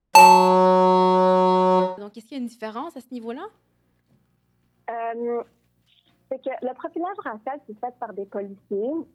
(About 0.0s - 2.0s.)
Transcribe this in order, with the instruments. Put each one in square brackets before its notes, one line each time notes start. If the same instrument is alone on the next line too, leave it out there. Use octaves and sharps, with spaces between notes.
[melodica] F#3 [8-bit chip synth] A5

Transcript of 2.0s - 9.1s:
Donc, est-ce qu'il y a une différence à ce niveau-là? Euh, c'est que le profilage racial, c'est fait par des policiers.